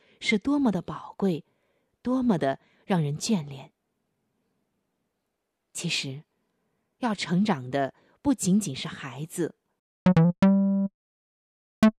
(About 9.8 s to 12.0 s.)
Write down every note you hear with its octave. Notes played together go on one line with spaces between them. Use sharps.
F#3
E3
F3
G3
A3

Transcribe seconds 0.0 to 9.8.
是多么的宝贵，多么的让人眷恋。其实，要成长的不仅仅是孩子，